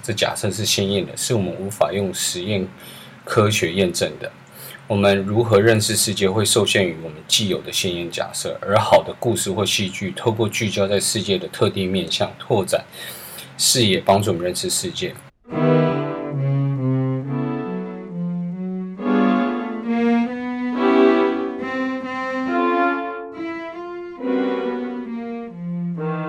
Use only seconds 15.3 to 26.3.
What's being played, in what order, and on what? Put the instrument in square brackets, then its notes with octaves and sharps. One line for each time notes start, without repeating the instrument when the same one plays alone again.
[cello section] D#3 [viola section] B3 E4 G4 B4
[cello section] D3
C#3
C3
[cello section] C#3 [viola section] B3 E4 A4
[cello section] F#3
F3
F#3
[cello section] G3 [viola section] B3 D4 F4 G#4 C#5
[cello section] A3
A#3
B3
[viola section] C#4 E4 G4
[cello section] C4
C4
[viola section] C#4 F4 A4
[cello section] E4
F4
[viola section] G3 A#3 C#4 F#4 B4 [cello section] C4
[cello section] B3
A#3
F3
[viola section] D#3 [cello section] E3